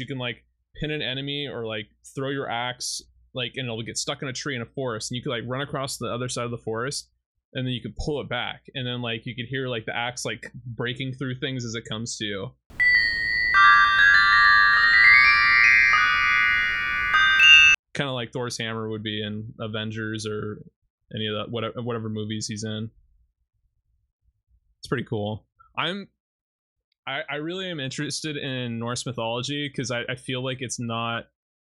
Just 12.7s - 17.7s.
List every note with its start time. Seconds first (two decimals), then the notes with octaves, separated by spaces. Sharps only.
12.80 B6
12.95 A#6
13.54 D6 F6 G6
13.64 G#6
13.74 G6
13.85 G6
13.99 G#6
14.14 A6
14.33 A#6
14.45 A6
14.73 D#6 G6 A#6
14.83 A#6
14.94 B6
15.04 C7
15.14 C#7
15.24 D7
15.64 D#7
15.93 D#6 F#6
17.14 D#6 G6
17.40 E7
17.43 F7
17.54 E7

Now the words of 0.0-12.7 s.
You can like pin an enemy or like throw your axe like and it'll get stuck in a tree in a forest, and you could like run across the other side of the forest. And then you could pull it back, and then like you could hear like the axe like breaking through things as it comes to you